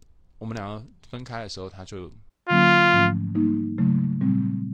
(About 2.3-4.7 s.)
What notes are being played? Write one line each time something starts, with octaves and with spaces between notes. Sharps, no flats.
D3 F#3 A#3 C#4 F4
G#2 F3 A3 C#4
G3 A#3 D#4
C#3 F#3 A3
A#2 G3 C4